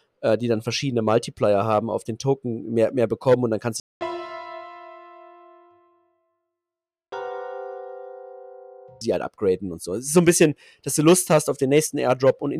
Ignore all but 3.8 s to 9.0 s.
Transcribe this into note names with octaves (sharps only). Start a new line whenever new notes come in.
F4 E5 B5
G4 B4 C5 F#5 A#5 F6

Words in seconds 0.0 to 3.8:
äh, die dann verschiedene Multiplier haben, auf den Token mehr, mehr bekommen und dann kannst